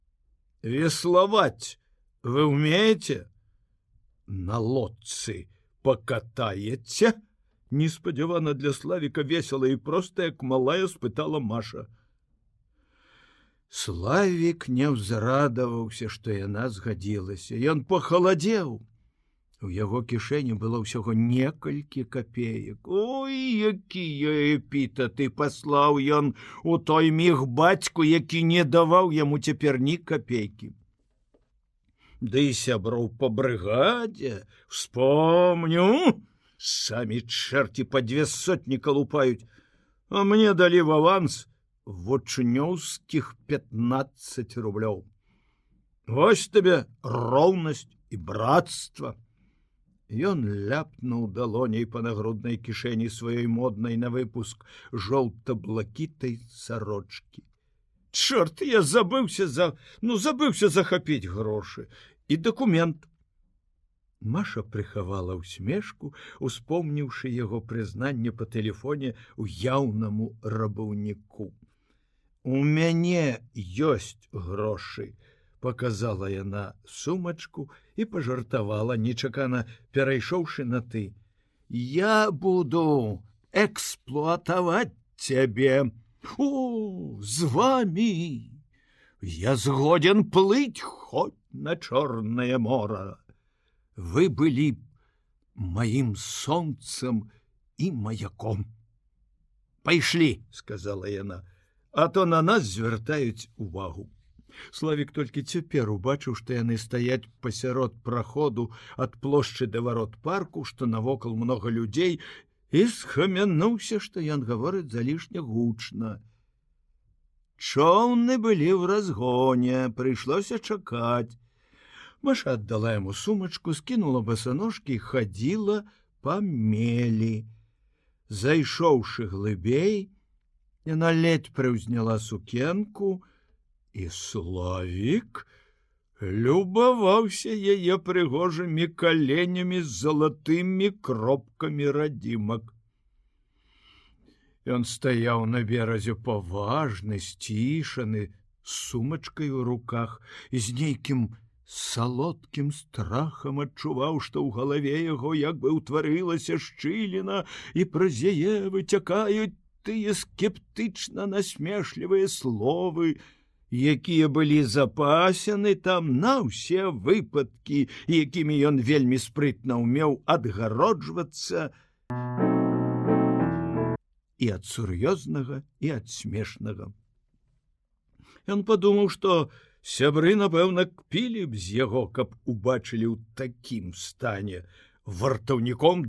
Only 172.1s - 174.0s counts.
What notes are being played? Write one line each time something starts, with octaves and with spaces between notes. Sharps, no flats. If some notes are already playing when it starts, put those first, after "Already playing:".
Already playing: B2
F#3 A3 C4 D#4
B2
F#3 A3 C4 D#4
E2
B2 A3 E4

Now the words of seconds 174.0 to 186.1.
і ад сур'ёзнага і ад смешнага. Ён падумаў, што сябры, напэўна, кпілі б з яго, каб убачылі ў такім стане вартаўніком